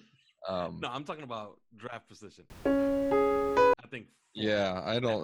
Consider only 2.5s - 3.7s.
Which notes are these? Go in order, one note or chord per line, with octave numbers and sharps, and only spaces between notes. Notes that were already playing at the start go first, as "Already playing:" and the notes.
C#4
G#4
B4